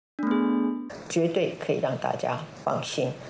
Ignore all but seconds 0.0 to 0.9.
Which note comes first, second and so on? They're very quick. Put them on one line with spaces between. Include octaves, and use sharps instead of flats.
D4 A3 B3 G#4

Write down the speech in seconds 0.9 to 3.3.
绝对可以让大家放心，